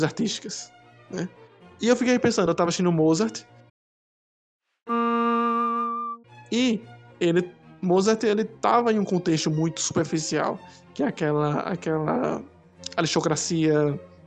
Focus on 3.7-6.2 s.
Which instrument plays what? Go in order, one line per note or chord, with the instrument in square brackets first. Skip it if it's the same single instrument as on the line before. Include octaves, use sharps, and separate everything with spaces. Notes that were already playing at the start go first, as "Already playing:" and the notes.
[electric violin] A#3 [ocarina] D6